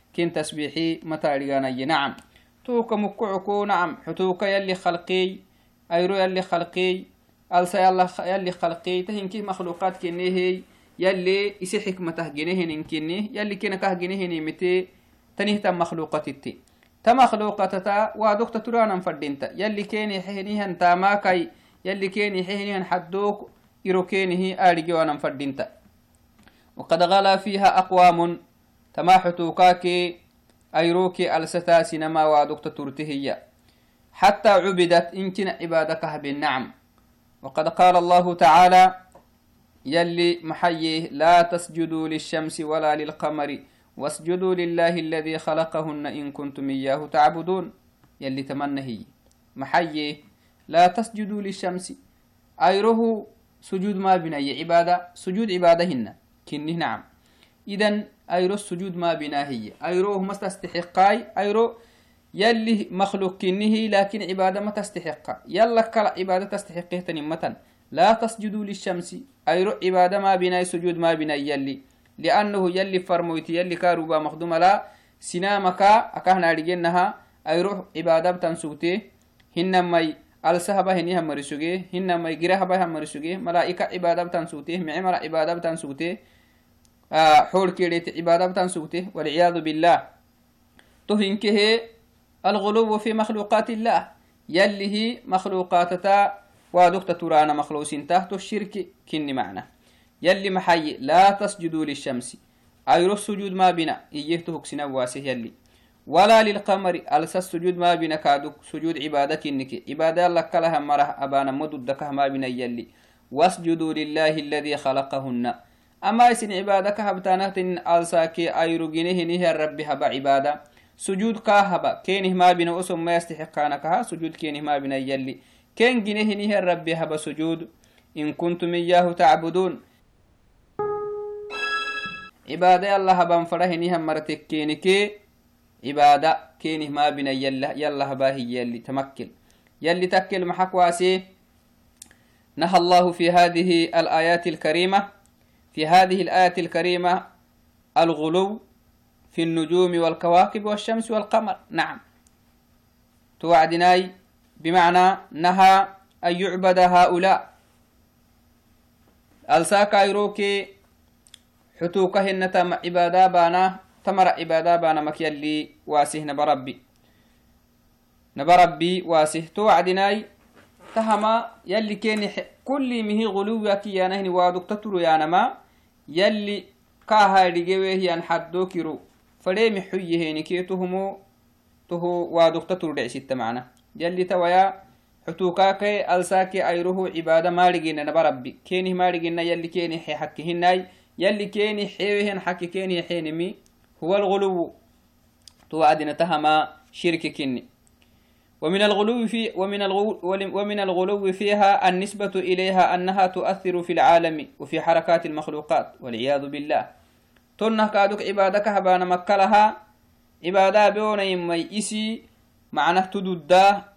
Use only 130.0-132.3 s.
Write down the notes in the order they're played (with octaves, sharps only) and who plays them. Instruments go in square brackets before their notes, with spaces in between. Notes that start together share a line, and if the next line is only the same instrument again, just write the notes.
[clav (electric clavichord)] G#4
[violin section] E6 G#6